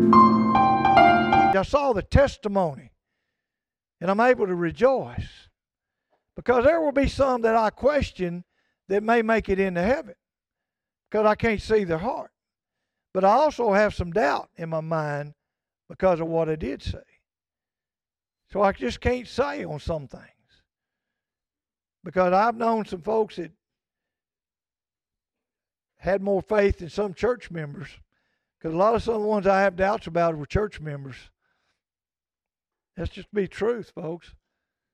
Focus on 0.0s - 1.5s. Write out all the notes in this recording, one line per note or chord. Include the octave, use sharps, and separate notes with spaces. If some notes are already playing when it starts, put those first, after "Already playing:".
Already playing: A#2 F3 A3 C4
C6
G5
G5
F5
G5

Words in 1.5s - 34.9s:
I saw the testimony. And I'm able to rejoice. Because there will be some that I question that may make it into heaven because I can't see their heart. But I also have some doubt in my mind because of what I did say. So I just can't say on some things. Because I've known some folks that had more faith than some church members. Because a lot of some of the ones I have doubts about were church members. That's just be truth, folks.